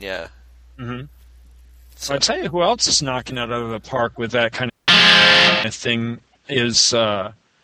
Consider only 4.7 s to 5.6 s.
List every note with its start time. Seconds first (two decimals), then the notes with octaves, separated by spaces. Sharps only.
4.89 F3 G#3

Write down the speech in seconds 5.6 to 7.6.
of thing is, uh,